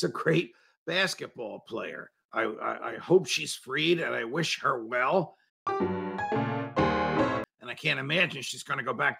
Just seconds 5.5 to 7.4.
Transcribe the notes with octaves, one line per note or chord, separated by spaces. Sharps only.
G4 D6
G2 F#3
G#5 G#6
A#2 C#3 A3
D#2 G3 G#4 C5 C6
F1 B1 A2 C4 C5 C#5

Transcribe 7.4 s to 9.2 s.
And I can't imagine she's going to go back